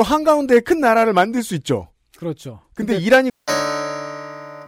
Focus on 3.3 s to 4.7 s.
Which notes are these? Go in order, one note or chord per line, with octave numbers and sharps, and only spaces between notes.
D3 D#4 C#5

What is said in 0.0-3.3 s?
한가운데에 큰 나라를 만들 수 있죠. 그렇죠. 근데 이란이